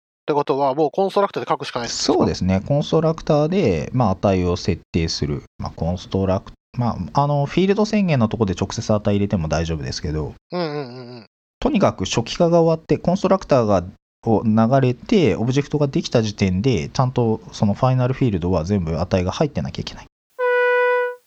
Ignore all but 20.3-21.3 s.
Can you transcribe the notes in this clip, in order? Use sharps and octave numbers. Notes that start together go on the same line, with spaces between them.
B4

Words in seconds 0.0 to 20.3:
てことは、もうコンストラクターで書くしかないそうですすね。コンストラクターで、まあ、値を設定する。まあ、コンストラクまあ、あの、フィールド宣言のところで直接値入れても大丈夫ですけど、か。うんうんうんうん。とにかく初期化が終わって、コンストラクターがを流れて、オブジェクトができた時点で、ちゃんとそのファイナルフィールドは全部値が入ってなきゃいけない。